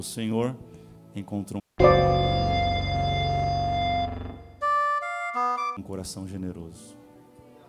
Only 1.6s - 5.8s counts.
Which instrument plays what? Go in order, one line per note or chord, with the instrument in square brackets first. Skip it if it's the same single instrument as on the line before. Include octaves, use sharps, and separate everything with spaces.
[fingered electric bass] F#1 C#2 [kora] F3 B3 C4 [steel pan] F#4 D5 [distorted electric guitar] F5
[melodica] D5
F5
B3
D6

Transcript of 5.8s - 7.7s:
um coração generoso.